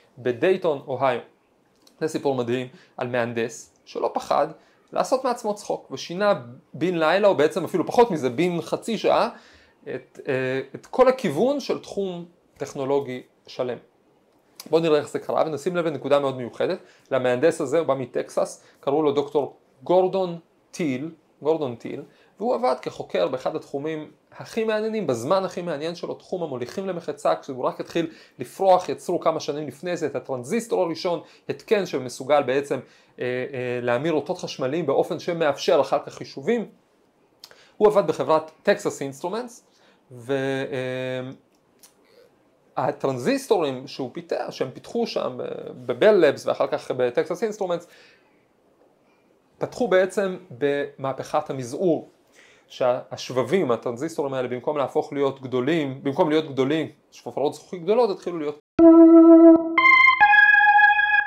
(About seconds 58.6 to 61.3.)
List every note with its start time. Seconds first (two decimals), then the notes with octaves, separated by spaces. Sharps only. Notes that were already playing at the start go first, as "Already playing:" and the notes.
58.79 E4
59.78 C6
60.21 G#5